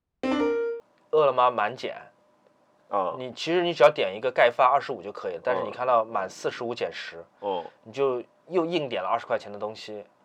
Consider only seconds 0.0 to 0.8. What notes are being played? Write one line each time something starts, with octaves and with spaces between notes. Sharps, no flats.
C4
D4
A#4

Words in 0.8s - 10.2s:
饿了么满减，啊，你其实你只要点一个盖饭二十五就可以了，但是嗯你看到满四十五减十，哦，你就又硬点了二十块钱的东西，